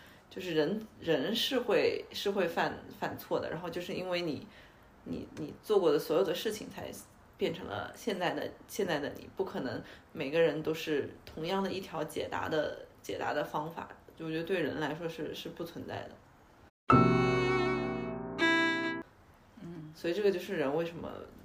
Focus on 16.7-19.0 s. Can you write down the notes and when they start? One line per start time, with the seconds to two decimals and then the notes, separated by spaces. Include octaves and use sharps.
16.90 A#1 C3 F#4 E6
18.39 E4